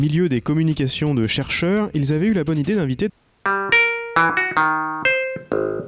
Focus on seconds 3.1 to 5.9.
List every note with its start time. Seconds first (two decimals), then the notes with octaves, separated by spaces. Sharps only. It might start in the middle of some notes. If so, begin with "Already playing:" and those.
3.46 G3
3.72 A#4
4.16 E3
4.37 F#4
4.57 D#3
5.05 C5
5.52 G#1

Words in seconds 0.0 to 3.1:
milieu des communications de chercheurs, ils avaient eu la bonne idée d'inviter